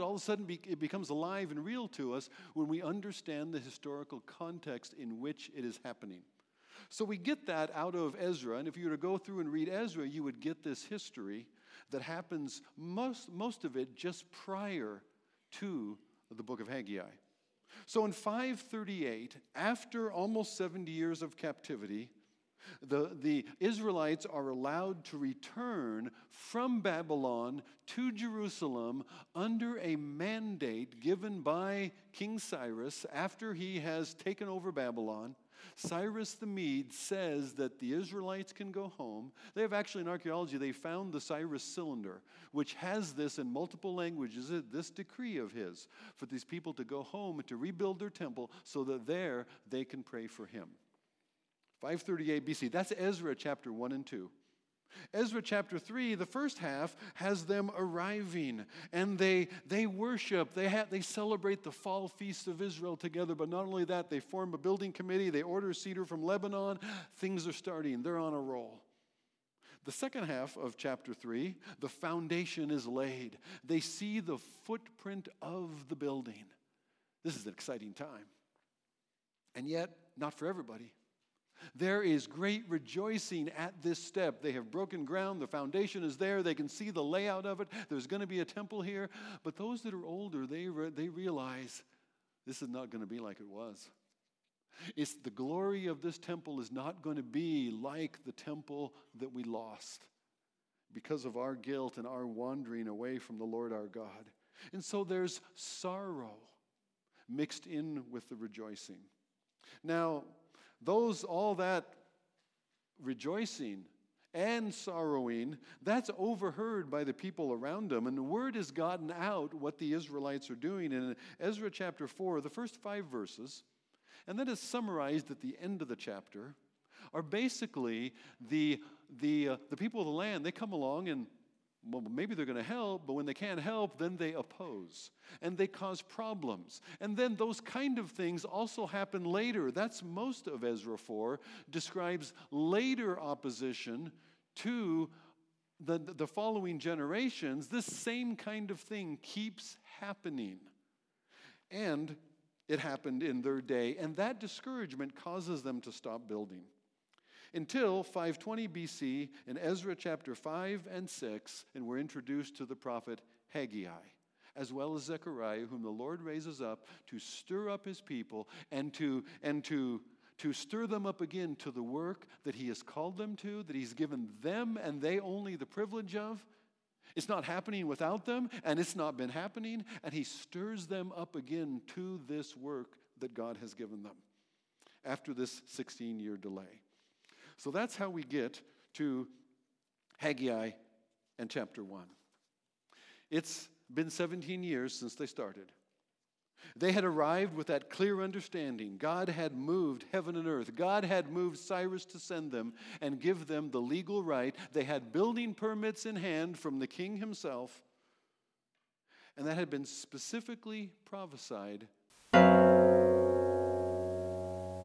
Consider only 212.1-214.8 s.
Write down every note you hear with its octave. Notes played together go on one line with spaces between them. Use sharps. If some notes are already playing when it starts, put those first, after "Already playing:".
F#2 C4 B4 F5 F#6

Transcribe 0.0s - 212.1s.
All of a sudden, be, it becomes alive and real to us when we understand the historical context in which it is happening. So we get that out of Ezra. And if you were to go through and read Ezra, you would get this history that happens, most, most of it just prior to the book of Haggai. So in 538, after almost 70 years of captivity, the, the Israelites are allowed to return from Babylon to Jerusalem under a mandate given by King Cyrus after he has taken over Babylon. Cyrus the Mede says that the Israelites can go home. They have actually, in archaeology, they found the Cyrus cylinder, which has this in multiple languages, this decree of his for these people to go home and to rebuild their temple so that there they can pray for him. 538 BC. That's Ezra chapter 1 and 2. Ezra chapter 3, the first half, has them arriving and they, they worship. They, they celebrate the fall feast of Israel together. But not only that, they form a building committee. They order cedar from Lebanon. Things are starting, they're on a roll. The second half of chapter 3, the foundation is laid. They see the footprint of the building. This is an exciting time. And yet, not for everybody. There is great rejoicing at this step. They have broken ground, the foundation is there, they can see the layout of it. There's going to be a temple here. But those that are older, they, re- they realize this is not going to be like it was. It's the glory of this temple is not going to be like the temple that we lost because of our guilt and our wandering away from the Lord our God. And so there's sorrow mixed in with the rejoicing. Now, those, all that rejoicing and sorrowing, that's overheard by the people around them. And the word has gotten out what the Israelites are doing. In Ezra chapter 4, the first five verses, and that is summarized at the end of the chapter, are basically the, the, uh, the people of the land. They come along and well, maybe they're going to help, but when they can't help, then they oppose and they cause problems. And then those kind of things also happen later. That's most of Ezra 4, describes later opposition to the, the following generations. This same kind of thing keeps happening. And it happened in their day, and that discouragement causes them to stop building until 520 BC in Ezra chapter 5 and 6, and we're introduced to the prophet Haggai, as well as Zechariah, whom the Lord raises up to stir up his people and to, and to, to stir them up again to the work that he has called them to, that he's given them and they only the privilege of. It's not happening without them, and it's not been happening, and he stirs them up again to this work that God has given them after this 16 year delay. So that's how we get to Haggai and chapter 1. It's been 17 years since they started. They had arrived with that clear understanding. God had moved heaven and earth. God had moved Cyrus to send them and give them the legal right. They had building permits in hand from the king himself. And that had been specifically prophesied